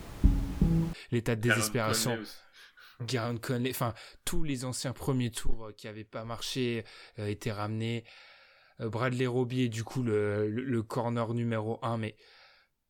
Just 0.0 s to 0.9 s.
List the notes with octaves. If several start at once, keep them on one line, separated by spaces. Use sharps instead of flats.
C#4
E3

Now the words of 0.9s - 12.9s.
l'état de désespération. Conley, enfin tous les anciens premiers tours euh, qui avaient pas marché euh, étaient ramenés. Euh, Bradley Roby est du coup le, le, corner numéro un, mais